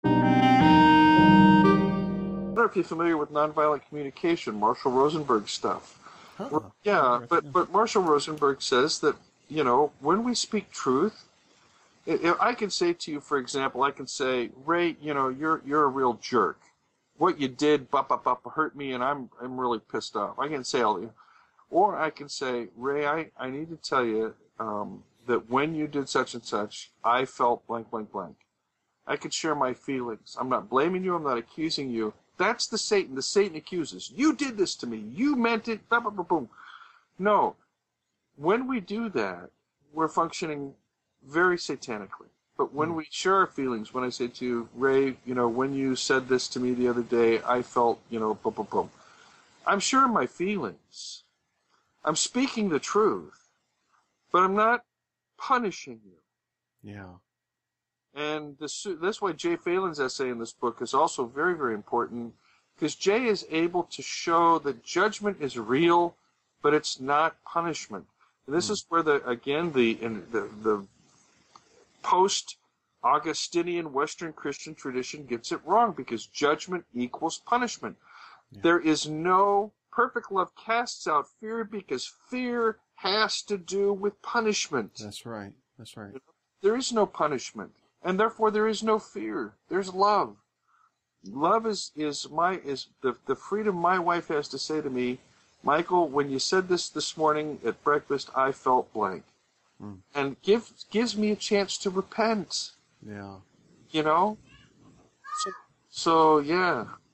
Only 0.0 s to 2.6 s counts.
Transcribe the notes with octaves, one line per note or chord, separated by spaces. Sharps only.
B1 B2 B3 D4 D#4 G4
C4
C4
F1 D#2 D#3 D#4
G1 F2 D#3
G4